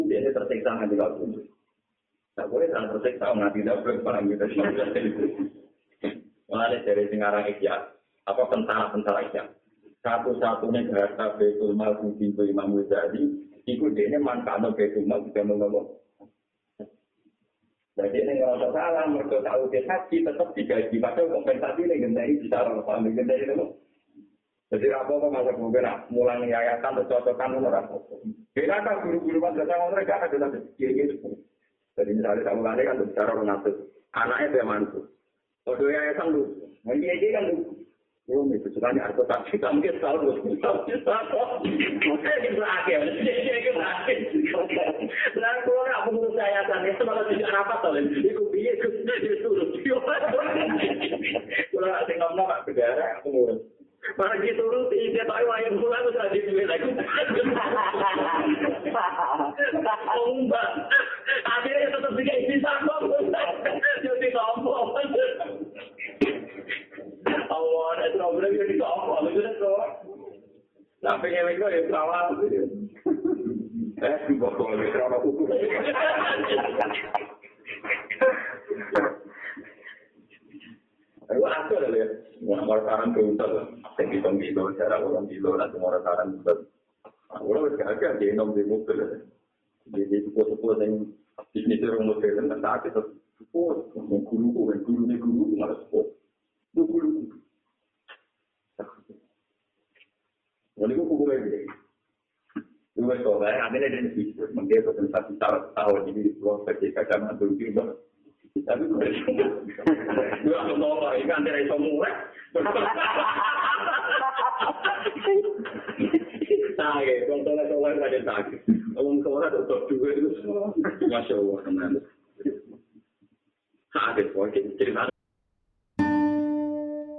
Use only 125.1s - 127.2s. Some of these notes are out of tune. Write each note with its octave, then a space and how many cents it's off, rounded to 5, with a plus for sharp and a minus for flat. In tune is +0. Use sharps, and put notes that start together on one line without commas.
D4 +25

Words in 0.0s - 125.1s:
dia tersiksa nanti kalau itu. Tak boleh tak tersiksa nanti dapat paham kita. Mulai dari singarang ikhya, apa tentara-tentara ikhya. Satu-satunya harta Betul Mal pintu Imam Ghazali, itu dia ini manfaatnya Betul Mal juga ngomong. Jadi ini ngerasa salah, mereka tahu dia haji tetap digaji, padahal kompensasi ini gendai bisa orang paham gendai itu. Jadi apa apa masa mungkin mulai yayasan atau cocokan orang apa. Kita kan guru-guru madrasah mereka ada dalam gitu. Jadi misalnya saya mulai kan bicara orang ngatur, anaknya dia mantu. Kalau yayasan lu, mungkin dia kan Oh, itu sebenarnya harus tapi kita mungkin selalu harus tapi selalu. Mungkin kita akhir, kita akhir. Dan kalau nggak menurut saya itu malah tidak rapat oleh itu biaya itu itu itu. Kalau nggak tinggal nggak berdarah, aku ngurus. Para gitu lu tidak tahu ayam pulang terus ada di lagi. Ombak. Akhirnya tetap tiga isi sama. Jadi ngomong. Allah ada problem yang itu apa? Itu itu. Tapi yang itu ya salah. Eh, itu apa hukum? Ayo aku ada ya, mau sekarang ke utar, saya hitung kilo, cara orang kilo, nanti mau sekarang utar. Aku udah agak dia nom di mobil, jadi sepuh-sepuh yang bisnis rumah modern, dan tak kita sepuh, mau guru, mau guru, mau guru, malah sepuh. Itu guru. Jadi aku kumpul lagi. Itu sekolah, ada yang di sini, mungkin itu satu tahun ini, dua ketika zaman dulu Tapi gue aku nolak, ini kan tidak bisa mulai. Sakit, kalau soleh-soleh saja sakit. Kalau soleh tetap juga itu. Masya Allah, teman Sakit, pokoknya cerita